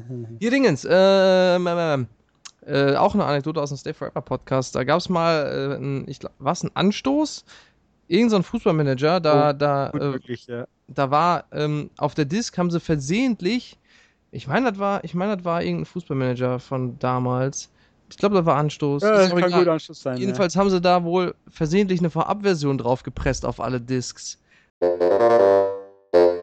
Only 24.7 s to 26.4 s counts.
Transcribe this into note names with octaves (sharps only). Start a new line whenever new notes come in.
F2
F2
G2
A#2
A#2
G2
F2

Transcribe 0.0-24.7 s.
Hier Dingens, ähm, ähm, ähm, Äh, auch eine Anekdote aus dem Stay Forever Podcast. Da gab es mal, äh, ein, ich glaube, was ein Anstoß? Irgend so ein Fußballmanager, da, Oh, da, äh, ja. da war ähm, auf der Disk haben sie versehentlich, ich meine, das war, ich meine, das war irgendein Fußballmanager von damals. Ich glaube, das war Anstoß. Ja, das auch kann gut Anschluss sein. Jedenfalls haben sie da wohl versehentlich eine Vorabversion drauf gepresst auf alle Discs.